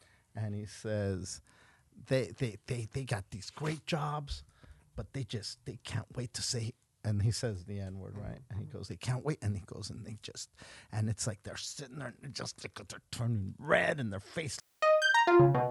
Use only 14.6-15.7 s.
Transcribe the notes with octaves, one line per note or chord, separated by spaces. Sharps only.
D#5
G6
A#5
F4
C#3
B2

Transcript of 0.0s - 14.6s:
and he says they they they they got these great jobs, but they just they can't wait to say. And he says the N word, right? And he goes, they can't wait. And he goes, and they just, and it's like they're sitting there, and just like they're turning red, and their face